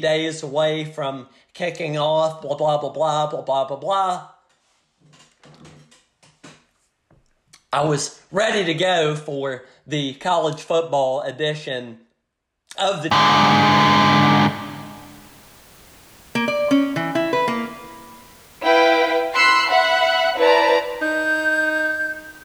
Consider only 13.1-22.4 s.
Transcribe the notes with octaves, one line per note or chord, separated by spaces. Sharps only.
G#2 D3
A#3
D5
C#4
E3
E4
B4
A#3
E4 B4 F5 G5 B6 D7
B5 C6 E6 F#6 C7 C#7
E5 F#5 B5 F#6 C#7
E4 B4 C5 D5 A5 A#5
D#4 G6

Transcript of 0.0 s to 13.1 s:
days away from kicking off, blah, blah, blah, blah, blah, blah, blah, blah. I was ready to go for the college football edition of the